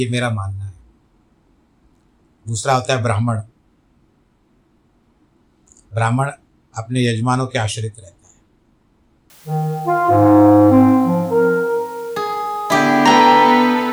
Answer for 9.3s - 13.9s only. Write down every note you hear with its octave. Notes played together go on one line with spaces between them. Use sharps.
D#3
F4
G#2
C4
F3
A#4
G#4
D3 B3 E4 G4
A4 B4 G5 A#5
B3